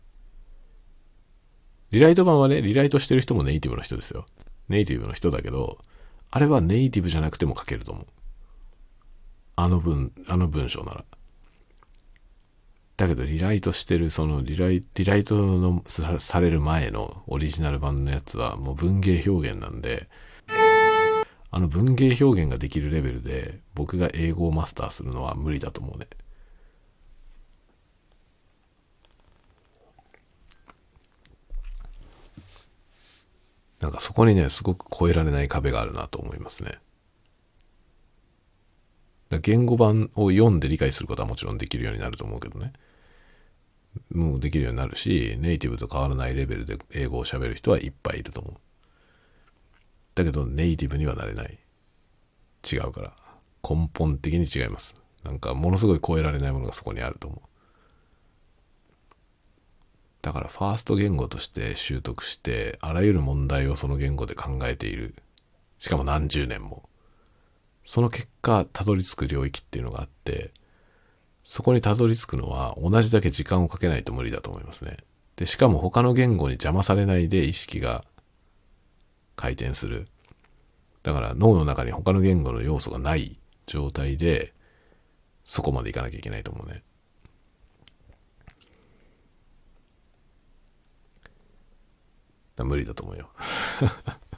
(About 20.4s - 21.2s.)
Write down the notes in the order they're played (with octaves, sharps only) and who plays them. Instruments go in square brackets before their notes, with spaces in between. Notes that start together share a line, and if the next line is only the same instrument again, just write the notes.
[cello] A4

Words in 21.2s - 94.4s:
あの文芸表現ができるレベルで僕が英語をマスターするのは無理だと思うね。なんかそこにね、すごく越えられない壁があるなと思いますね。言語版を読んで理解することはもちろんできるようになると思うけどね。もうできるようになるし、ネイティブと変わらないレベルで英語を喋る人はいっぱいいると思う。だけどネイティブにはなれない。違うから。根本的に違います。なんかものすごい超えられないものがそこにあると思う。だからファースト言語として習得して、あらゆる問題をその言語で考えている。しかも何十年も。その結果、たどり着く領域っていうのがあって、そこにたどり着くのは同じだけ時間をかけないと無理だと思いますね。で、しかも他の言語に邪魔されないで意識が回転する。だから脳の中に他の言語の要素がない状態で、そこまでいかなきゃいけないと思うね。無理だと思うよ。